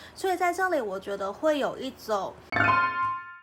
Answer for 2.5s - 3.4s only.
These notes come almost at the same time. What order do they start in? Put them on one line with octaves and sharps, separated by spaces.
C#7 A6 F6 D#7 C6